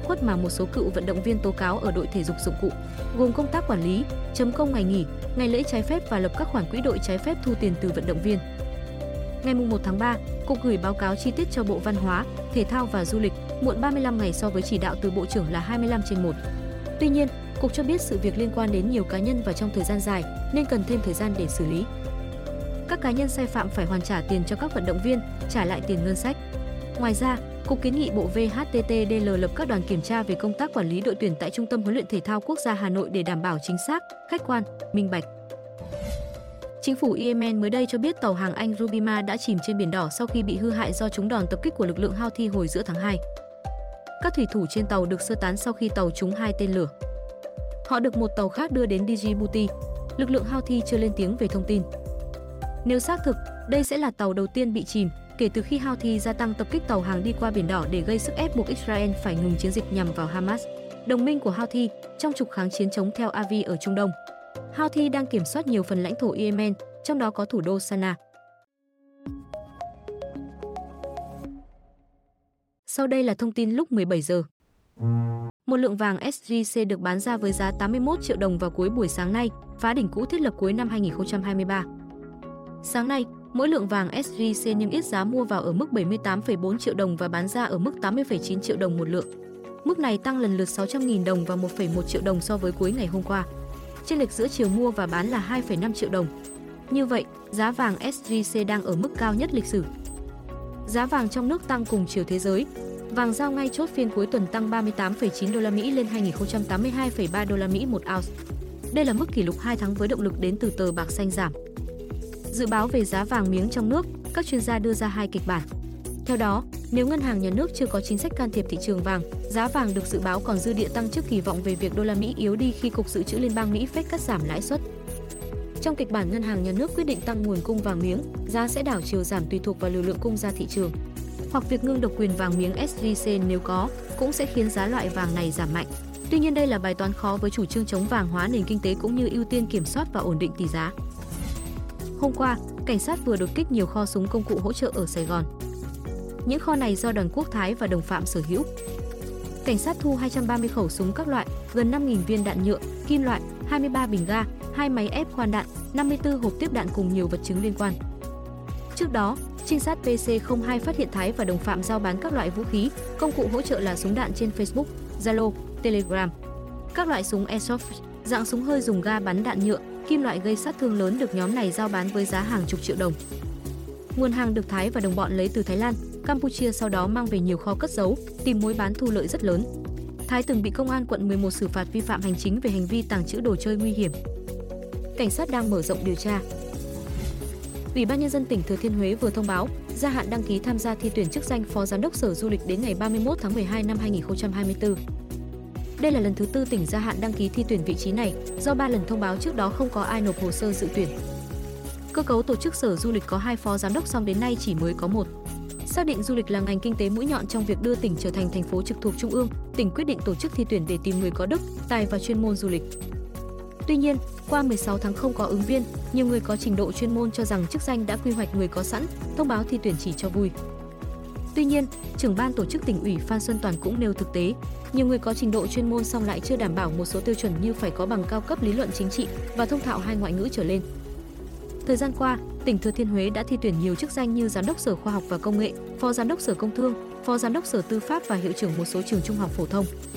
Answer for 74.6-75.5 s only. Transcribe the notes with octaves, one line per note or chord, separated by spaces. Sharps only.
A#2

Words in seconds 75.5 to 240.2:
Một lượng vàng SJC được bán ra với giá 81 triệu đồng vào cuối buổi sáng nay, phá đỉnh cũ thiết lập cuối năm 2023. Sáng nay, Mỗi lượng vàng SJC niêm yết giá mua vào ở mức 78,4 triệu đồng và bán ra ở mức 80,9 triệu đồng một lượng. Mức này tăng lần lượt 600.000 đồng và 1,1 triệu đồng so với cuối ngày hôm qua. Trên lệch giữa chiều mua và bán là 2,5 triệu đồng. Như vậy, giá vàng SJC đang ở mức cao nhất lịch sử. Giá vàng trong nước tăng cùng chiều thế giới. Vàng giao ngay chốt phiên cuối tuần tăng 38,9 đô la Mỹ lên 2082,3 đô la Mỹ một ounce. Đây là mức kỷ lục 2 tháng với động lực đến từ tờ bạc xanh giảm. Dự báo về giá vàng miếng trong nước, các chuyên gia đưa ra hai kịch bản. Theo đó, nếu ngân hàng nhà nước chưa có chính sách can thiệp thị trường vàng, giá vàng được dự báo còn dư địa tăng trước kỳ vọng về việc đô la Mỹ yếu đi khi cục dự trữ liên bang Mỹ Fed cắt giảm lãi suất. Trong kịch bản ngân hàng nhà nước quyết định tăng nguồn cung vàng miếng, giá sẽ đảo chiều giảm tùy thuộc vào lưu lượng cung ra thị trường. Hoặc việc ngưng độc quyền vàng miếng SJC nếu có, cũng sẽ khiến giá loại vàng này giảm mạnh. Tuy nhiên đây là bài toán khó với chủ trương chống vàng hóa nền kinh tế cũng như ưu tiên kiểm soát và ổn định tỷ giá. Hôm qua, cảnh sát vừa đột kích nhiều kho súng công cụ hỗ trợ ở Sài Gòn. Những kho này do đoàn quốc thái và đồng phạm sở hữu. Cảnh sát thu 230 khẩu súng các loại, gần 5.000 viên đạn nhựa, kim loại, 23 bình ga, hai máy ép khoan đạn, 54 hộp tiếp đạn cùng nhiều vật chứng liên quan. Trước đó, trinh sát PC02 phát hiện Thái và đồng phạm giao bán các loại vũ khí, công cụ hỗ trợ là súng đạn trên Facebook, Zalo, Telegram. Các loại súng airsoft, dạng súng hơi dùng ga bắn đạn nhựa, kim loại gây sát thương lớn được nhóm này giao bán với giá hàng chục triệu đồng. Nguồn hàng được Thái và đồng bọn lấy từ Thái Lan, Campuchia sau đó mang về nhiều kho cất giấu, tìm mối bán thu lợi rất lớn. Thái từng bị công an quận 11 xử phạt vi phạm hành chính về hành vi tàng trữ đồ chơi nguy hiểm. Cảnh sát đang mở rộng điều tra. Ủy ban nhân dân tỉnh Thừa Thiên Huế vừa thông báo gia hạn đăng ký tham gia thi tuyển chức danh Phó Giám đốc Sở Du lịch đến ngày 31 tháng 12 năm 2024. Đây là lần thứ tư tỉnh gia hạn đăng ký thi tuyển vị trí này, do ba lần thông báo trước đó không có ai nộp hồ sơ dự tuyển. Cơ cấu tổ chức Sở Du lịch có hai phó giám đốc song đến nay chỉ mới có một. Xác định du lịch là ngành kinh tế mũi nhọn trong việc đưa tỉnh trở thành thành phố trực thuộc trung ương, tỉnh quyết định tổ chức thi tuyển để tìm người có đức, tài và chuyên môn du lịch. Tuy nhiên, qua 16 tháng không có ứng viên, nhiều người có trình độ chuyên môn cho rằng chức danh đã quy hoạch người có sẵn, thông báo thi tuyển chỉ cho vui. Tuy nhiên, trưởng ban tổ chức tỉnh ủy Phan Xuân Toàn cũng nêu thực tế, nhiều người có trình độ chuyên môn song lại chưa đảm bảo một số tiêu chuẩn như phải có bằng cao cấp lý luận chính trị và thông thạo hai ngoại ngữ trở lên. Thời gian qua, tỉnh Thừa Thiên Huế đã thi tuyển nhiều chức danh như giám đốc Sở Khoa học và Công nghệ, phó giám đốc Sở Công Thương, phó giám đốc Sở Tư pháp và hiệu trưởng một số trường trung học phổ thông.